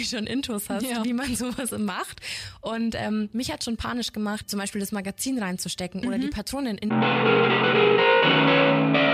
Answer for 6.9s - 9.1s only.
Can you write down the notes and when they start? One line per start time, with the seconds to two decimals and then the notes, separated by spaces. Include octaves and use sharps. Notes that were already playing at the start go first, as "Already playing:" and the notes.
Already playing: C3 A3
7.02 A4 B4
7.25 G#4 A#4
7.43 G#4
7.50 G4 A4
7.64 B4
7.75 G#4 A#4
7.98 A#4 C5
8.23 D#3 F#3 A3 C#4 B4 C#5
8.47 B4 C#5
8.94 D5 E5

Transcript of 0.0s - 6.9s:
schon Intus hast, Ja. wie man sowas macht. Und ähm, mich hat schon panisch gemacht, zum Beispiel das Magazin reinzustecken oder die Patronen in